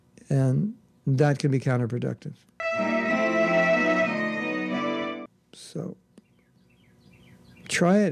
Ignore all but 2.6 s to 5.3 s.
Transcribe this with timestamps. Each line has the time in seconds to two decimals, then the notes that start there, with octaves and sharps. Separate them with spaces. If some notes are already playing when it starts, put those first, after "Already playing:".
Already playing: E5
2.74 A#2 G3 A#3 D#4
3.06 F3 A3 C4 E4 E5
3.39 F3 A3 C4 D#4
3.72 A#2 F#3 B3 D#4
4.05 D3 F3 A3 D#5
4.37 F#3 B3 D#4
4.70 D3 G3 B3 E4 D5